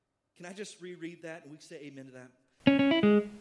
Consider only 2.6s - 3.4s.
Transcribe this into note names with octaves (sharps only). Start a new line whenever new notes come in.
C#4
C#4
E4
G#3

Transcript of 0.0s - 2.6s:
Can I just reread that and we say amen to that?